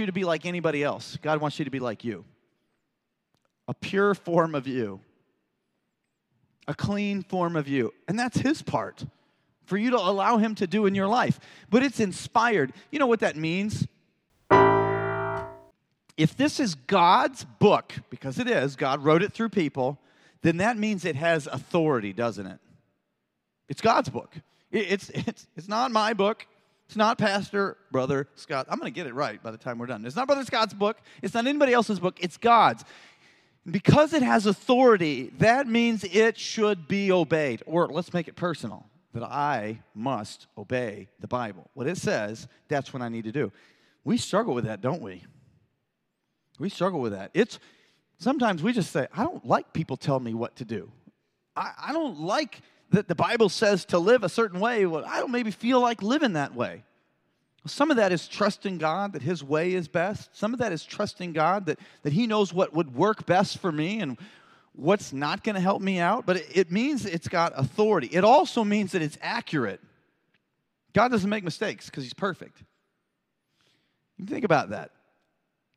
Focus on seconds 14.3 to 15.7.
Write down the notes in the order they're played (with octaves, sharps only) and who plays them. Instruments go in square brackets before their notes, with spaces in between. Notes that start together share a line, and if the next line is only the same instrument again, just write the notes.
[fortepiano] A1 G4 B5